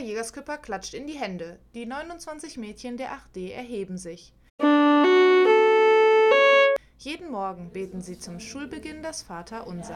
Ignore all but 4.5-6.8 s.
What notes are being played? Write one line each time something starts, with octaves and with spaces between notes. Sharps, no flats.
D4
F#4
A4
C#5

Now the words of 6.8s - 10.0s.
Jeden Morgen beten sie zum Schulbeginn das Vaterunser.